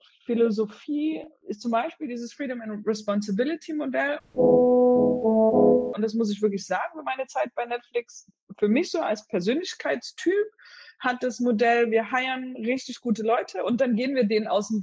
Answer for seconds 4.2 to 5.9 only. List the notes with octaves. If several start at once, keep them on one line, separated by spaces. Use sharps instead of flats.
G#1 G#2 E3 B3
G#2 E3 G#3
A3
G#2 F3 G#3 B3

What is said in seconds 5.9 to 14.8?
Und das muss ich wirklich sagen für meine Zeit bei Netflix. Für mich so als Persönlichkeitstyp hat das Modell, wir heiern richtig gute Leute und dann gehen wir denen aus dem